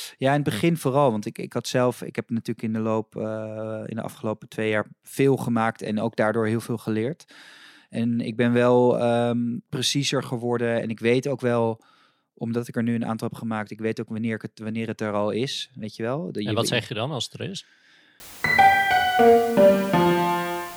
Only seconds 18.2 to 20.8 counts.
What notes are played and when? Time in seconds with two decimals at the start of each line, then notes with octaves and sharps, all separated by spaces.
18.44 B6
18.59 G5
18.91 F#5
19.19 A#3
19.57 G3
19.93 F3